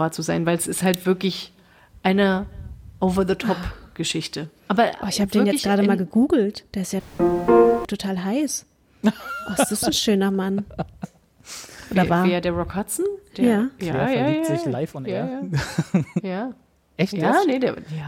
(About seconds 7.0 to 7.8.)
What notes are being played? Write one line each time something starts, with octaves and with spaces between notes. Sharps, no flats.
F3
A#3 F4 A#4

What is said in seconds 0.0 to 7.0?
wahr zu sein, weil es ist halt wirklich eine Over-the-Top-Geschichte. Aber Oh, ich habe den jetzt gerade mal gegoogelt. Der ist ja